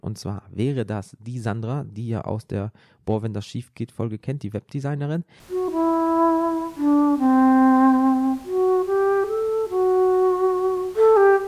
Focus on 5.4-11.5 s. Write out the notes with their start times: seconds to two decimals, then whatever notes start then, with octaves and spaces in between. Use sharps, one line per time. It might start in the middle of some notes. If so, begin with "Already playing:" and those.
5.50 F#4
5.72 E4
6.77 D4
7.19 C4
8.45 F#4
8.86 G4
9.28 A4
9.70 F#4
10.96 A4
11.17 G4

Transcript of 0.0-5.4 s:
Und zwar wäre das die Sandra, die ihr aus der Boah, wenn das schief geht Folge kennt, die Webdesignerin.